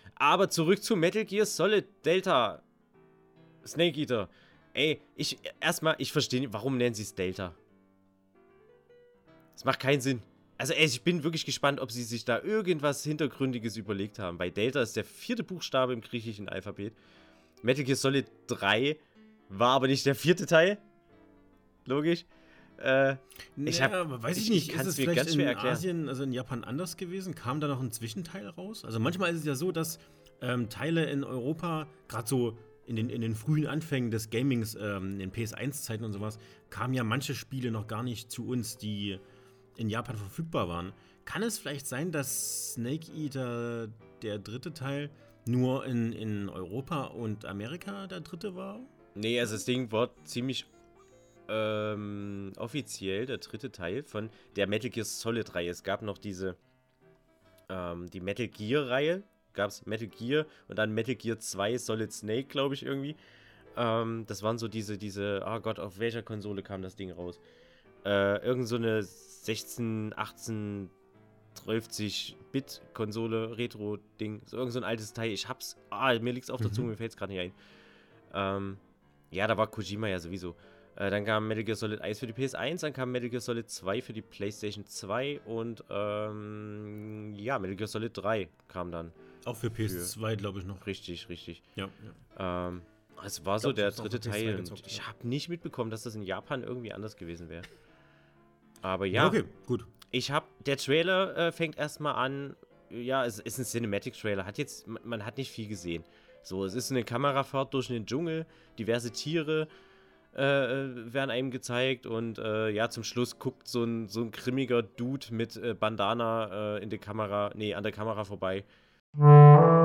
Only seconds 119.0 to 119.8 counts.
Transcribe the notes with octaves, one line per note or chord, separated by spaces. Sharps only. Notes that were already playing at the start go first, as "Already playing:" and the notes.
D3
E3